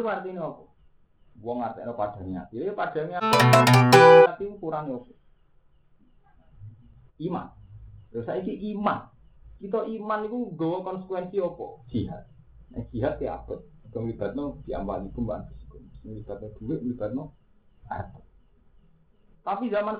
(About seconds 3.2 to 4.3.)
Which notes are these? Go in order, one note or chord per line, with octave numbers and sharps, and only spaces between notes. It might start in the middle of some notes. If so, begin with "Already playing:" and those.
Already playing: A3
B4 D5
B2
C5 E5
B2
G4
E3 G4 B4